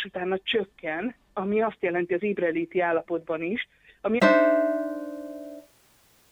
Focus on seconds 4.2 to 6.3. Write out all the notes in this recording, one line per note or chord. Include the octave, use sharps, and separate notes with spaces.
D4 D#4 C5 E5